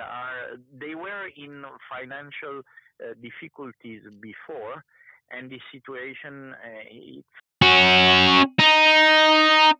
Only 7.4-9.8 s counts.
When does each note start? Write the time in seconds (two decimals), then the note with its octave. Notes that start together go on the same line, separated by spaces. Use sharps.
7.62 C#4 F#4
8.59 D#4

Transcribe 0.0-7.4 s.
are they were in financial uh, difficulties before, and the situation uh, it's